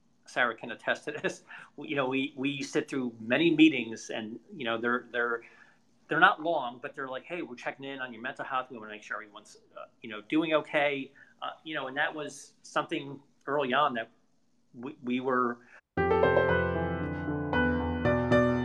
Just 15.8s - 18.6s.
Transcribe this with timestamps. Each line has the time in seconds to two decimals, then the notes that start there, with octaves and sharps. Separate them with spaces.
15.97 F2 G4
16.11 A4
16.23 C3 C5
16.36 C5
16.49 F2 B4
16.75 E3
17.01 D3
17.27 D3
17.53 E2 B4
17.80 E2
18.05 B2 D5
18.31 B2 D5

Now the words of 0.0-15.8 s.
Sarah can attest to this. You know, we, we sit through many meetings and, you know, they're, they're, they're not long, but they're like, hey, we're checking in on your mental health. We want to make sure everyone's, uh, you know, doing okay. Uh, you know, and that was something early on that we, we were,